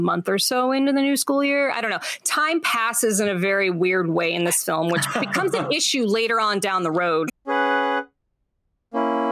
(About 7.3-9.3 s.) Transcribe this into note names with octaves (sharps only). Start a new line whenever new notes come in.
C#4 G#4 B4 F#5
A#3 C#4 E4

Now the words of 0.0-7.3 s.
month or so into the new school year. I don't know. Time passes in a very weird way in this film, which becomes an issue later on down the road